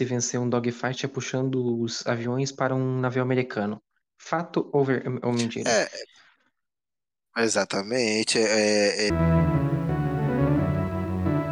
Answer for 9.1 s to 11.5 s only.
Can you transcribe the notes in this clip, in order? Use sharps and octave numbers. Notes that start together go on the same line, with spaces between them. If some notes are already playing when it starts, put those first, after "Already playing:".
Already playing: E2 E4
E3
D2
C#3
E3
D2 F#4
C#3
C#3 A3
B3
D2 C#4
D4
F#2 E4
F#2
F#2
F#2
D3 E4